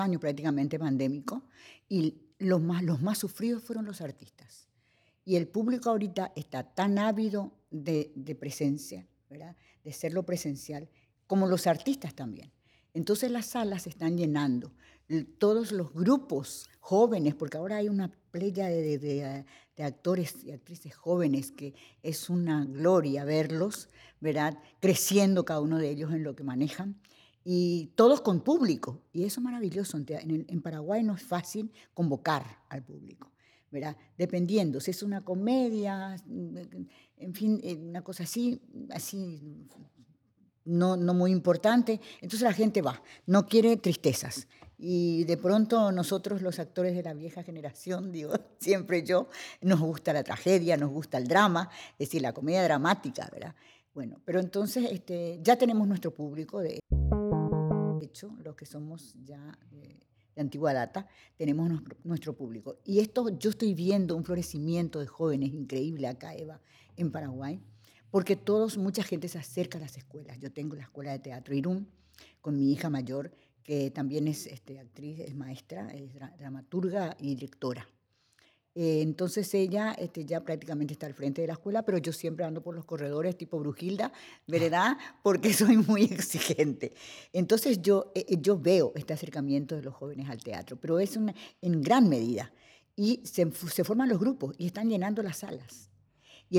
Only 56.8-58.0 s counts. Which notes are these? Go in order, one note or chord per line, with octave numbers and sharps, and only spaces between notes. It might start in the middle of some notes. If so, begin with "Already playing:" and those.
C#2
G#3
D#3
D#3
G#3